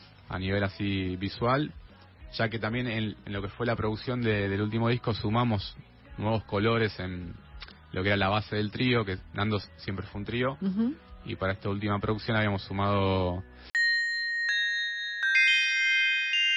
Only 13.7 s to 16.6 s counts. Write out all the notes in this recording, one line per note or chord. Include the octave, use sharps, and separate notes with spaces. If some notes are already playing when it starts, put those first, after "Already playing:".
A#6
G#6
G6
C7 D#7
D#7 G7
F7